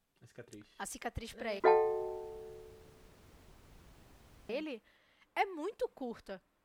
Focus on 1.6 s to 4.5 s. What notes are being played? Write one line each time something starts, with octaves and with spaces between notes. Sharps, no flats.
F#4 A4 D#5 F#5 G5 A5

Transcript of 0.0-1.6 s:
a cicatriz, a cicatriz para é.